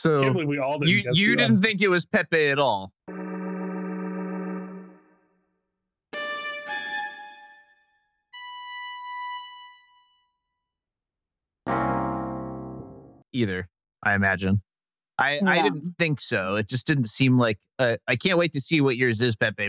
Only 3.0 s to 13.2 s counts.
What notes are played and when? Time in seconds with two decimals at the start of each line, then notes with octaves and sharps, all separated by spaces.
3.08 F#3 D#4 G4 A4
6.13 D5
6.66 G#5 A6
8.33 B5
11.67 C2 A#3 C4 C#4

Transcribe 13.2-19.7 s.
either, I imagine. I, I didn't think so. It just didn't seem like uh, I can't wait to see what yours is Pepe,